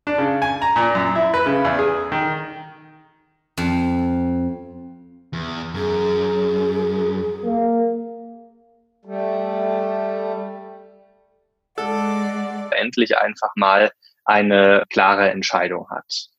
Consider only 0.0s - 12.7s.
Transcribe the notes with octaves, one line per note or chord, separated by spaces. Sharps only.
D4
C#3
G#5
A#5
A#2
F#2
E4
B4
C#3
E2
G#4
D#3
F2
E2
F#2 G#4
A#3
G3 A3
G#3 A4 D5 F#5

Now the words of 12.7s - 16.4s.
endlich einfach mal eine klare Entscheidung hat.